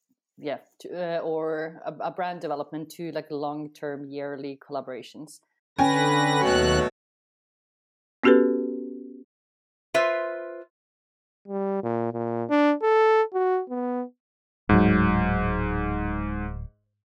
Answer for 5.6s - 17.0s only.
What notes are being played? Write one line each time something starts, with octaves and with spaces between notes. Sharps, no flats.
D3 C#4 B4 G5 G#5 A#6
D#2 B2 F#3 A3 F#6
B3 C#4 F#4 G4 A4 B4
F4 B4 C5 E5
G3
A#2
A#2
D4
A4
F#4
B3
D1 G#2 F#3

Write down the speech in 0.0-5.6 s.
yeah, to, uh, or a, a, brand development to like long term yearly collaborations.